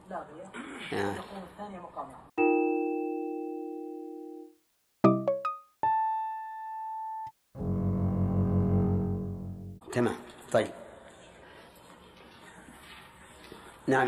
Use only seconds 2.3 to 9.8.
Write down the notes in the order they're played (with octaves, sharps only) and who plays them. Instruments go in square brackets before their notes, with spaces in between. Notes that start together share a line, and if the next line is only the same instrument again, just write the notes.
[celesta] D#4 F4 A#4 G5 E7
[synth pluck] C3 G3 E4 D#5 D6
C#5
D#6
[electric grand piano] A5
[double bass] F#1 G2